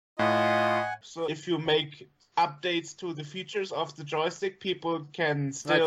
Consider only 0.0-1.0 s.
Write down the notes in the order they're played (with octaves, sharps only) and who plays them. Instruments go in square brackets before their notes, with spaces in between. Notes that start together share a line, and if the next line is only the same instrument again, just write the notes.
[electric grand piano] A2 [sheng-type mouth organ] F4 [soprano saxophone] D#5 [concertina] F#5 G#5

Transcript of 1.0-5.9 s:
So if you make updates to the features of the joystick, people can still.